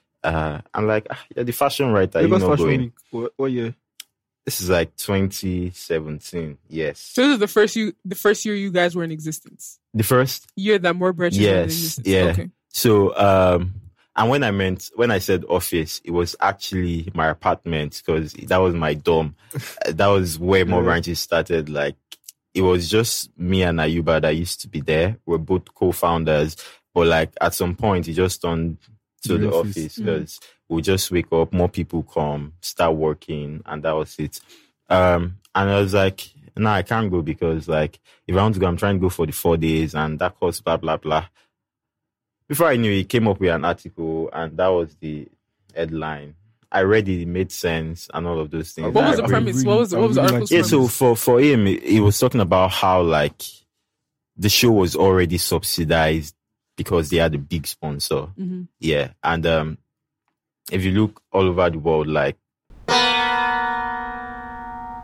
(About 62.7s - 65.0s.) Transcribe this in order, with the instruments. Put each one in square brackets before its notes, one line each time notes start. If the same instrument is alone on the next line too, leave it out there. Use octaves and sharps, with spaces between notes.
[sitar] A#3 B3